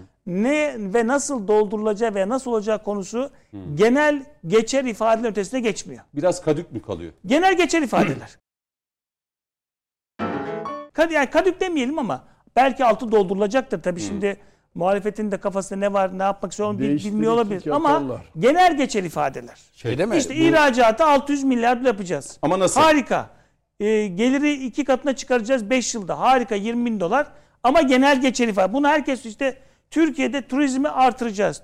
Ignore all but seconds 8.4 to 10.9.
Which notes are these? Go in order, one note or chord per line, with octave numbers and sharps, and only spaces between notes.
G#1 G2 F3 F#3 A#3 E6
D2 C#3 G3
E3 G#3 A3
D4 C#6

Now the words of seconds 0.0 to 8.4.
ne ve nasıl doldurulacağı ve nasıl olacağı konusu genel geçer ifadelerin ötesine geçmiyor. biraz kadük mü kalıyor? Genel geçer ifadeler.